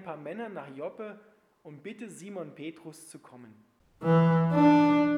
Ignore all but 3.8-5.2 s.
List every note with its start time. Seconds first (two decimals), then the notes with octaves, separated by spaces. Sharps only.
4.03 E3
4.53 D4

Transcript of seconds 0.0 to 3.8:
paar Männer nach Joppe und bitte Simon Petrus zu kommen.